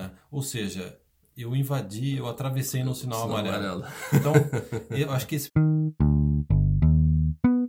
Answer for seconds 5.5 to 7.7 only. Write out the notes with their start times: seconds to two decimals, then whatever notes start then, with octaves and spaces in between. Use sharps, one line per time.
5.56 D#3
6.00 D2
6.50 G1
6.82 D#2
7.44 B3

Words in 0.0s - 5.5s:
Né? Ou seja, eu invadi, eu atravessei no sinal, sinal amarelo. amarelo. Então, eu acho que esse